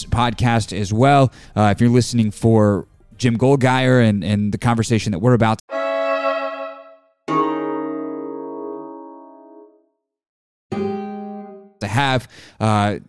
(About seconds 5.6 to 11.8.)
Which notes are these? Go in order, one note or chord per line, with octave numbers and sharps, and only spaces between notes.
C#4 E5
D#3 C#4 D#4 E4 G#4
G#3 G4